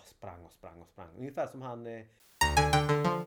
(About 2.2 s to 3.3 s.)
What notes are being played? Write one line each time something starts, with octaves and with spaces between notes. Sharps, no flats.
D2 A#5
D3 G#5
D3 G5
D3
F3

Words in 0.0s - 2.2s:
sprang och sprang och sprang. Ungefär som han eh,